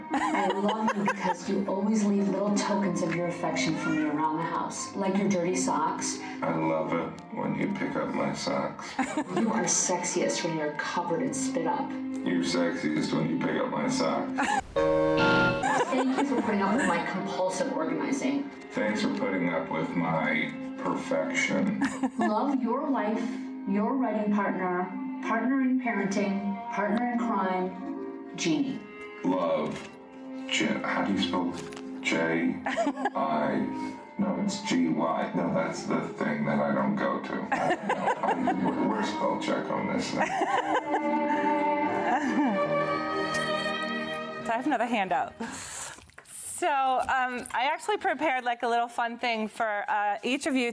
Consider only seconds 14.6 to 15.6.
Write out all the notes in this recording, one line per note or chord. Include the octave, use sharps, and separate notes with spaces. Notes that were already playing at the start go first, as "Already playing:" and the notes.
D#3 C#5
B2 F3 G3 A5 F6